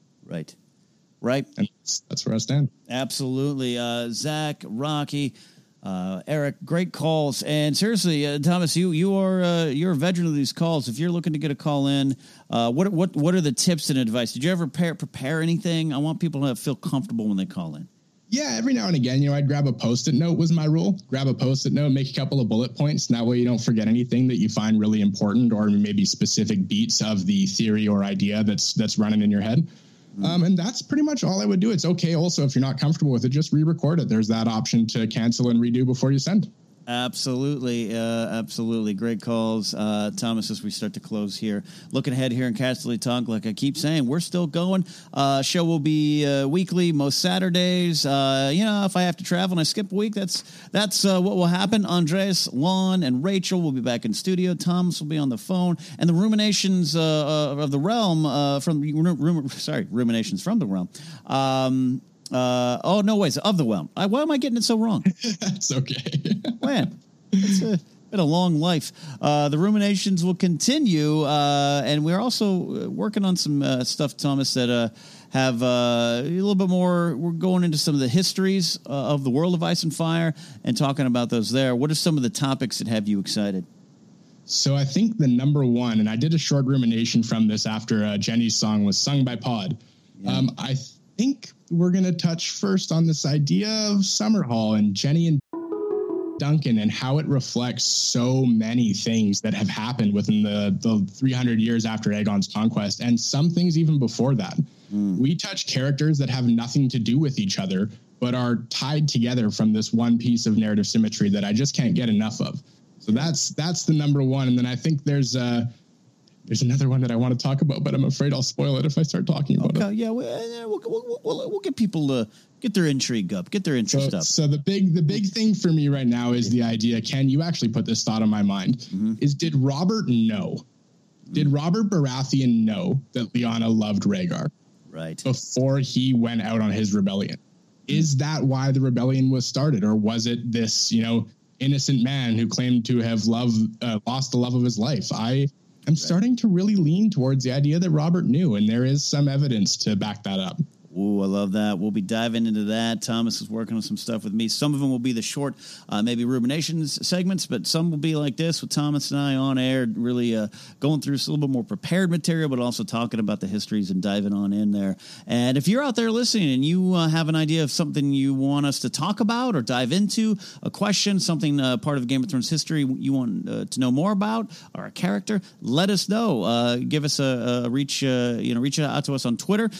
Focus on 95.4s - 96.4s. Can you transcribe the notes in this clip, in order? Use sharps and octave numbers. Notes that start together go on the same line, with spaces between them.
E4
G#4
F#4
E4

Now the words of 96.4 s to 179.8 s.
Duncan and how it reflects so many things that have happened within the, the 300 years after Aegon's conquest and some things even before that. Mm. We touch characters that have nothing to do with each other, but are tied together from this one piece of narrative symmetry that I just can't get enough of. So that's that's the number one. And then I think there's uh there's another one that I want to talk about, but I'm afraid I'll spoil it if I start talking about okay, it. Yeah, we'll, we'll, we'll, we'll, get people to get their intrigue up, get their interest so, up. So the big the big thing for me right now is the idea. Ken, you actually put this thought on my mind. Mm-hmm. Is did Robert know? Did Robert Baratheon know that Lyanna loved Rhaegar? Right before he went out on his rebellion. Is that why the rebellion was started, or was it this you know innocent man who claimed to have loved uh, lost the love of his life? I I'm starting to really lean towards the idea that Robert knew, and there is some evidence to back that up. Ooh, I love that. We'll be diving into that. Thomas is working on some stuff with me. Some of them will be the short, uh, maybe ruminations segments, but some will be like this with Thomas and I on air, really uh, going through a little bit more prepared material, but also talking about the histories and diving on in there. And if you're out there listening and you uh, have an idea of something you want us to talk about or dive into, a question, something uh, part of Game of Thrones history you want uh, to know more about, or a character, let us know. Uh, give us a, a reach, you know, reach out to us on Twitter.